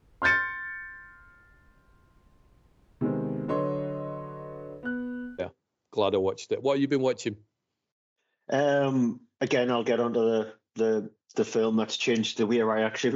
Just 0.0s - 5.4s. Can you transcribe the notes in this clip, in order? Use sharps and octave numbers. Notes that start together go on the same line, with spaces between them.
C6 F6 G6 A6 C#7
C3 D#3 G#3 B3 C4
D3 F#3 B4 C#5 D#5 C6
B3 F#6